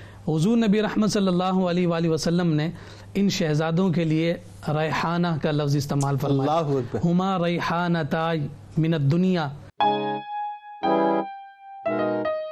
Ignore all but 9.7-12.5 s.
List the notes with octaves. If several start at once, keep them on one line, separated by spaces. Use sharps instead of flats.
C#3 G#3 D#4 G#5
E3 G3 C#4 E4 G#4 G5
B2 G#3 D#4 A#4 E5
D#5
D#5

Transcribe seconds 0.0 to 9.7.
حضور نبی رحمت صلی اللہ علیہ وآلہ وسلم نے ان شہزادوں کے لیے ریحانہ کا لفظ استعمال فرمایا۔ ہما ریحانہ تاج من الدنیا